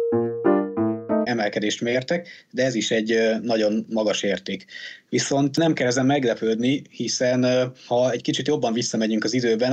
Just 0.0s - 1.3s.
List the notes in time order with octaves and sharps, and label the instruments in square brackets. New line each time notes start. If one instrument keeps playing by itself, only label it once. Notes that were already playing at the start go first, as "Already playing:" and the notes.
Already playing: [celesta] A#4
[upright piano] A#2
G3 D4 F4
A2
A3 D#4